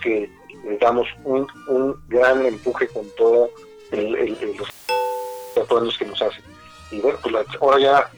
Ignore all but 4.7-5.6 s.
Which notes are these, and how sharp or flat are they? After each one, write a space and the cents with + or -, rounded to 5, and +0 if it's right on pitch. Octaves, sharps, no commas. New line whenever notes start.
G4 +0 B4 +20 A5 +0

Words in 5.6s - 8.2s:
apoyos que nos hacen. Y bueno, pues ahora ya,